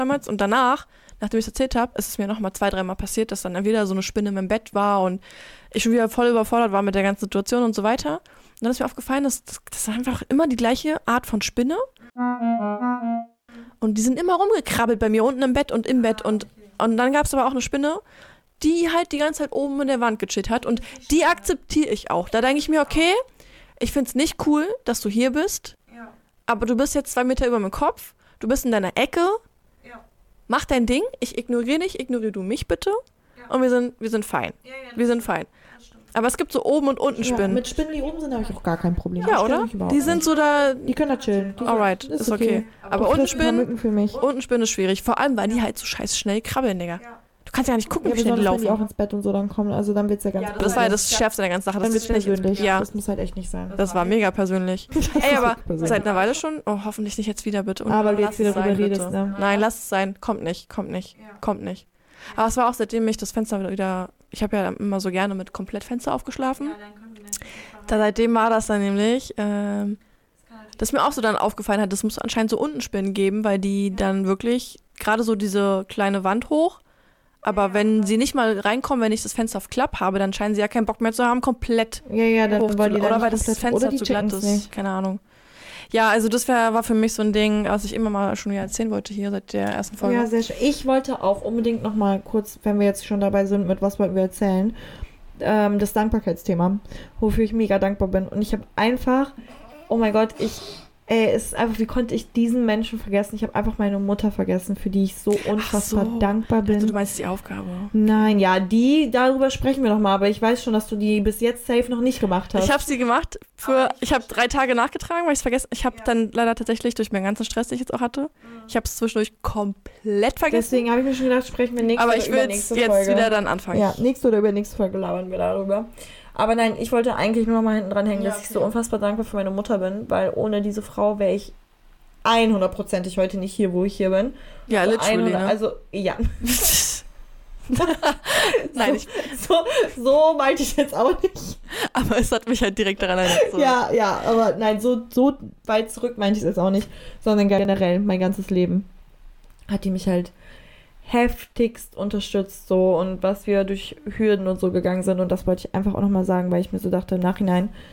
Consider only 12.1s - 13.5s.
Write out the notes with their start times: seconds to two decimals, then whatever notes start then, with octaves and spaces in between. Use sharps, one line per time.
12.18 B3
12.38 A#3
12.59 G#3
12.79 B3
13.00 A#3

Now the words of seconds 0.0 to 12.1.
damals und danach, nachdem ich es erzählt habe, ist es mir nochmal zwei, dreimal passiert, dass dann wieder so eine Spinne in meinem Bett war und ich schon wieder voll überfordert war mit der ganzen Situation und so weiter. Und dann ist mir aufgefallen, dass das, das ist einfach immer die gleiche Art von Spinne